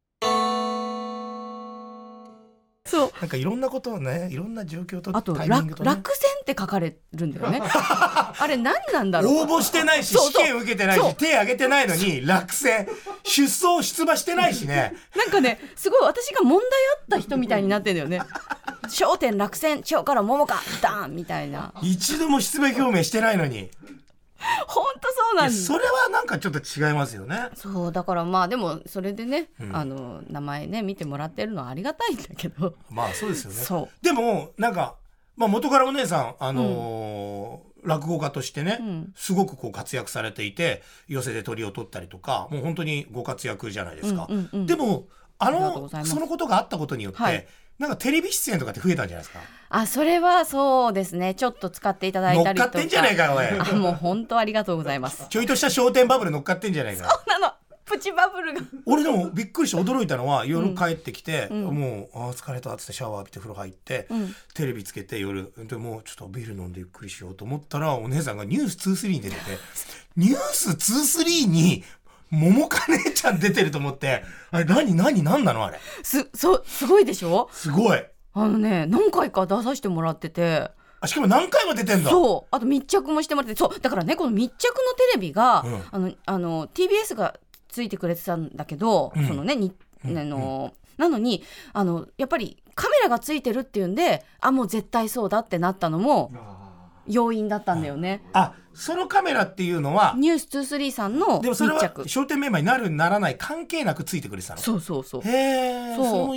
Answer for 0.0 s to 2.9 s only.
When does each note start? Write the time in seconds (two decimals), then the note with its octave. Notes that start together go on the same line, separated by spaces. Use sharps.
0.22 A3 B3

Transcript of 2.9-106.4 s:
そう。なんかいろんなことをねいろんな状況とあとタイミングと、ね、落落選って書かれるんだよね。あれ何なんだろう。応募してないし試験受けてないし手挙げてないのに落選。出走出馬してないしね。なんかねすごい私が問題あった人みたいになってんだよね。焦点落選今日から桃かダーンみたいな。一度も出馬表明してないのになんそれはなんかちょっと違いますよね。そうだからまあでもそれでね、あの名前ね見てもらってるのはありがたいんだけど。まあそうですよね。でもなんか、まあ、元からお姉さんあのー落語家としてね、ん。すごくこう活躍されていて寄席で鳥を取ったりとかもう本当にご活躍じゃないですか、うんうんうん。でもあのございます。そのことがあったことによって、はい。なんかテレビ出演とかって増えたんじゃないですか？あそれはそうですね。ちょっと使っていただいたりとか。乗っかってんじゃないかよおい。あもう本当ありがとうございます。ちょいとした商店バブル乗っかってんじゃないか。なの。プチバブルが。俺でもびっくりして驚いたのは夜帰ってきて、もうあー疲れたっつってシャワー浴びて風呂入って、ん。テレビつけて夜でもうちょっとビール飲んでゆっくりしようと思ったらお姉さんが「ニュース2-3」に出てて「ニュース2-3」に 桃か姉ちゃん出てると思って。あれ何何何なの？あれ。すそうすごいでしょ？すごい。あのね何回か出させてもらってて。あしかも何回も出てんだそう。あと密着もしてもらってそうだからねこの密着のテレビが、うん。あのあの TBS が ついてくれてたんだけど、うん。そのねにあの、なのにあのやっぱりカメラがついてるっていうんであもう絶対そうだってなったのも要因だったんだよね。あそのカメラっていうのはニュース2-3さんのでもそれは。商店メンバーになるならない関係なくついてくれてたの。そうそうそう。へえそう。